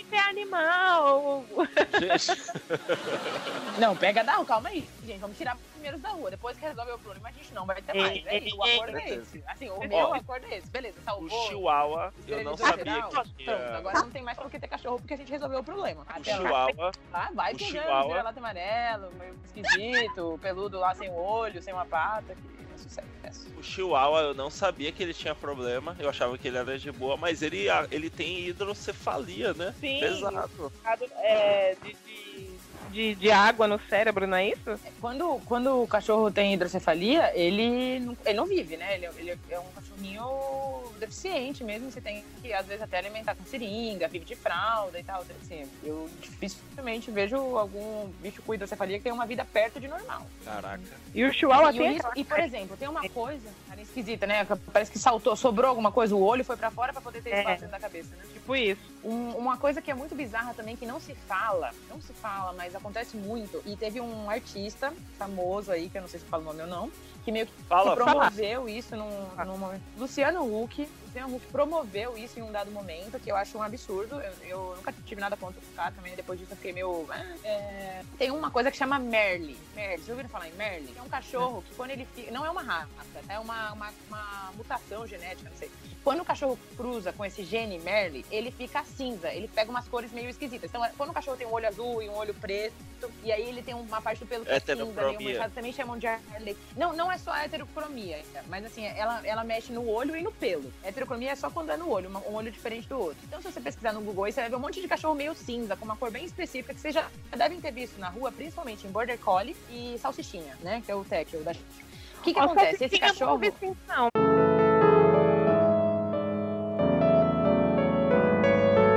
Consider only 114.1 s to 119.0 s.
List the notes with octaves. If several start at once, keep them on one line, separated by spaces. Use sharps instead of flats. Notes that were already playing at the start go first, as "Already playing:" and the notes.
F#2 C#3 E3 A3 A4
B4
A4
F#2 C#3 E3 A3 G#4
D5
G#2 G#3 E5
G#2 G#3 D5
E2 C#3 F#3 A3 D5
E5
E5
E2 C#3 F#3 A3 D5
C#5
G#1 G#2 F#3 A3 B4
C#5
F#3 A3 A4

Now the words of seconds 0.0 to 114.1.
ter animal. Gente, Não, pega da calma aí, gente. Vamos tirar primeiros da rua. Depois que resolver o problema, a gente não vai ter Ei, mais. É ei. O acordo é esse. Assim, o meu acordo é esse. Beleza, o salvou. Chihuahua, eu não sabia geral. que Pronto, agora não tem mais por que ter cachorro porque a gente resolveu o problema. O Até Chihuahua, lá vai o pegando, Chihuahua- vira-lata amarelo, meio esquisito, peludo lá sem o olho, sem uma pata. Que é sucesso. o Chihuahua, eu não sabia que ele tinha problema. Eu achava que ele era de boa, mas ele, ele tem hidrocefalia, né? Sim. Pesado. É, de, de de, de água no cérebro, não é isso? Quando, quando o cachorro tem hidrocefalia, ele não, ele não vive, né? Ele, ele é um cachorrinho deficiente mesmo. Você tem que, às vezes, até alimentar com seringa, vive de fralda e tal. Assim, eu dificilmente vejo algum bicho com hidrocefalia que tem uma vida perto de normal. Caraca. E o chihuahua E, tem aquela e, por exemplo, tem uma coisa cara, esquisita, né? Parece que saltou, sobrou alguma coisa, o olho foi pra fora pra poder ter É. espaço dentro da cabeça, né? tipo isso. Um- uma coisa que é muito bizarra também, que não se fala, não se fala, mas acontece muito. E teve um artista famoso aí, que eu não sei se fala o nome ou não, que meio que Fala, que promoveu isso num, num momento. Luciano Huck. Luciano Huck promoveu isso em um dado momento, que eu acho um absurdo. Eu, eu nunca tive nada contra o cara também, depois disso eu fiquei meio. ah, é. Tem uma coisa que chama Merle. Merle, vocês ouviram falar em Merle? É um cachorro que quando ele fica. Não é uma raça, é uma, uma, uma mutação genética, não sei. Quando o cachorro cruza com esse gene Merle, ele fica cinza, ele pega umas cores meio esquisitas. Então, quando o cachorro tem um olho azul e um olho preto, e aí ele tem uma parte do pelo que é cinza, meio manchado, também chamam de Harley. Não, não é só a heterocromia, mas assim, ela, ela mexe no olho e no pelo. A heterocromia é só quando é no olho, um olho diferente do outro. Então, se você pesquisar no Google, você vai ver um monte de cachorro meio cinza, com uma cor bem específica, que vocês já devem ter visto na rua, principalmente em Border Collie e Salsichinha, né? Que é o Tekel da o que, que acontece? Esse eu cachorro. Não, não,